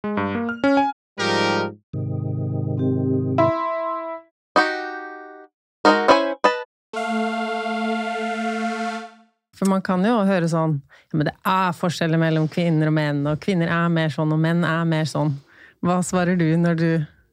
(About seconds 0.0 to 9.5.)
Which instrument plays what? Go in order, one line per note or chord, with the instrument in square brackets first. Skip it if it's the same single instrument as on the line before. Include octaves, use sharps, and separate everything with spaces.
[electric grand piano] G#3
G2
A#3
F6
C#4
G#5
[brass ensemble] G#2 F3 G3 [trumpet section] D#4 G4 A#4
[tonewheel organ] G#2 C3 D#3
[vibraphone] C4 G4
[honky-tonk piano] E4 [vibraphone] C6
[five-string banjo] D#4 F#4 G4
G#3 B3 D#4 F#4 A#4
C#4 E4 C5 D5 G#5
B4 D#5 A5
[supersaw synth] A3 F5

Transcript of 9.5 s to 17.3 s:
For man kan jo høre sånn ja, men det er forskjeller mellom kvinner og menn, og kvinner er mer sånn, og menn er mer sånn. Hva svarer du når du